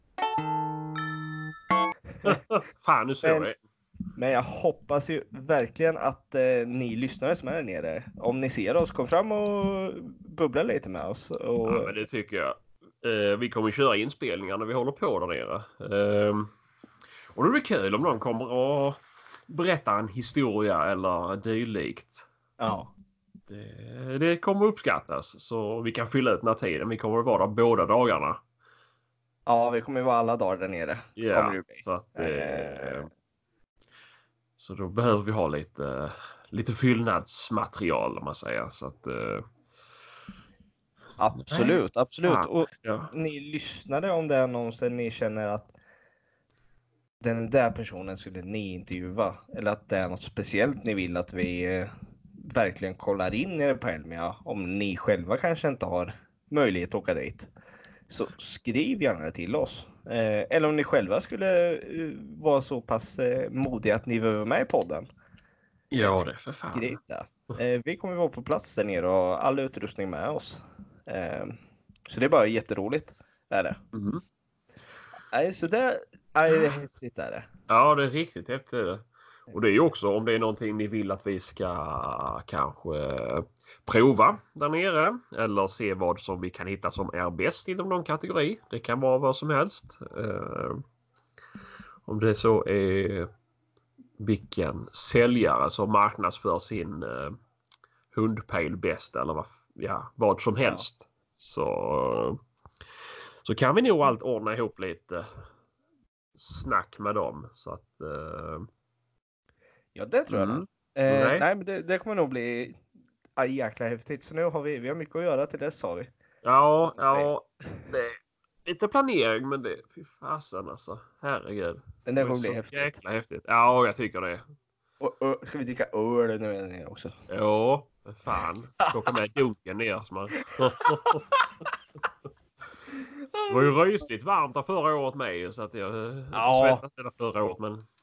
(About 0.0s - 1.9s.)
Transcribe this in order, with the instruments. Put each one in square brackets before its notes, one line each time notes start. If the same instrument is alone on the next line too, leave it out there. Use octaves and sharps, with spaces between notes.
[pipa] F#4 A4
[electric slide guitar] D#3 [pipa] A4
[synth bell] E6 A6
[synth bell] F#3 [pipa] A3 [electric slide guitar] F5 [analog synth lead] C#6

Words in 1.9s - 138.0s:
Fan, nu såg jag. Men jag hoppas ju verkligen att eh, ni lyssnare som är där nere, om ni ser oss, kom fram och bubbla lite med oss. Och, Ja, men det tycker jag. Eh, vi kommer köra inspelningar när vi håller på där nere. Eh, och det blir kul om någon kommer och berättar en historia eller dylikt. ja. Det, det kommer uppskattas så vi kan fylla ut den här tiden. Vi kommer att vara där båda dagarna. ja, vi kommer vara alla dagar där nere. Ja, det bli. så att eh, Eh. Så då behöver vi ha lite, lite fyllnadsmaterial om man säger. Så att, eh, Absolut, absolut. Fan. Och ja. ni lyssnade om det är någonsin ni känner att den där personen skulle ni intervjua eller att det är något speciellt ni vill att vi eh, verkligen kollar in er på Elmia om ni själva kanske inte har möjlighet att åka dit. Så skriv gärna det till oss. Eh, eller om ni själva skulle eh, vara så pass eh, modiga att ni vill vara med i podden. ja, det för fan. Skriv det. Eh, vi kommer vara på plats där nere och ha all utrustning med oss. Eh, så det är bara jätteroligt. Är det. Mm. Nej, så det nej, det är häftigt är det. Ja, det är riktigt häftigt. är det. Och det är ju också om det är någonting ni vill att vi ska kanske eh, prova där nere eller se vad som vi kan hitta som är bäst inom någon kategori. Det kan vara vad som helst. Eh, om det så är vilken säljare som marknadsför sin eh, hundpejl bäst eller vad, ja, vad som helst. Så, så kan vi nog allt ordna ihop lite snack med dem. Så att, eh, Ja, det tror jag. Mm. Eh, Nej. nej, men det, det kommer nog bli ja, jäkla häftigt. Så nu har vi, vi har mycket att göra till dess har vi. ja, ja. Det lite planering men det, fy fasen alltså. Herregud. Men det är kommer bli häftigt. Jäkla häftigt. Ja, jag tycker det. Och, ö, ska vi dricka öl nu också? Ja, för fan. Plocka med dunken ner. Så man... Det var ju rysligt varmt där förra året med så att jag Ja. svettas hela förra året men